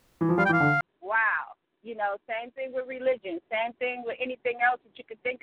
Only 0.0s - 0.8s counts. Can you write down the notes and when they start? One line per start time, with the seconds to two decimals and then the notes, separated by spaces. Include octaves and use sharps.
0.21 E3
0.29 F3
0.38 G3 F5
0.45 G5
0.49 E3
0.53 F5
0.60 D3